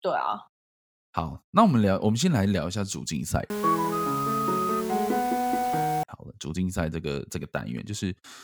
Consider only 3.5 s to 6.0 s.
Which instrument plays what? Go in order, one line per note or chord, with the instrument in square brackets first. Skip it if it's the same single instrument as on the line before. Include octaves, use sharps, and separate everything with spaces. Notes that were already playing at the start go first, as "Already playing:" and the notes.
Already playing: [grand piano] G#3
[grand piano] E3 [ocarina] C#6
[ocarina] B5
[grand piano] G#3
[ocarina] D#6
[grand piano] C#3
A3
F#3
A3
[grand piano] G#3 [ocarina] F#5
[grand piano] B3 [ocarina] F#5
[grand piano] B3
B3
D#3